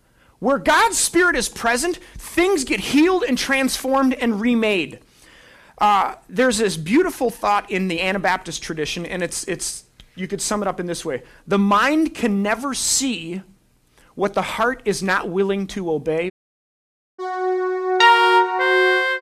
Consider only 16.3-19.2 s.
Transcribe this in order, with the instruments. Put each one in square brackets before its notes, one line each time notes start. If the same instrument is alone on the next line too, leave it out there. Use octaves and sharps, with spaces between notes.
[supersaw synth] F#4
[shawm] A#4 [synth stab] A#5
[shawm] C5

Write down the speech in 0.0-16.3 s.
Where God's Spirit is present, things get healed and transformed and remade. Uh, there's this beautiful thought in the Anabaptist tradition, and it's, it's, you could sum it up in this way The mind can never see what the heart is not willing to obey